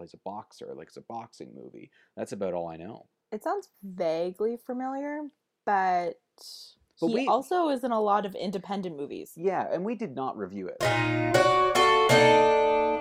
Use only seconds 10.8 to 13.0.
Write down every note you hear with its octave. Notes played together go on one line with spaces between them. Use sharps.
A#2 D#4 F4
F#4 C#5 D5
F4 F#4 A4
A#3 D4 D#4 A4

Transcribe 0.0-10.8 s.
plays a boxer. Like it's a boxing movie. That's about all I know. it sounds vaguely familiar, but, But he we- also is in a lot of independent movies. Yeah, and we did not review it.